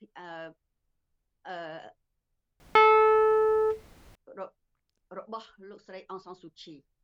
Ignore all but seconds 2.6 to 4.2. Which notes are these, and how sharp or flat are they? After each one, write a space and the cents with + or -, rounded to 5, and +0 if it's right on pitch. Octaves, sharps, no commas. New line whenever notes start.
A4 -20